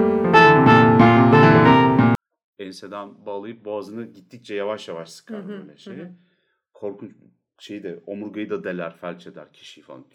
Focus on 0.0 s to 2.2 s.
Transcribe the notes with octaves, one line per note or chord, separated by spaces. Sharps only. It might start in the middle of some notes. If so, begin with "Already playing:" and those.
Already playing: G3 A3 A#3
F3
E3 A4
D3
C3
A#2 A4
A#2 F4
C3
D3 A4
E3
D3
C3 A#4
A#2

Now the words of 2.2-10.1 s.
Enseden bağlayıp boğazını gittikçe yavaş yavaş sıkar böyle şey. Korkunç şeyi de omurgayı da deler, felç eder kişiyi falan.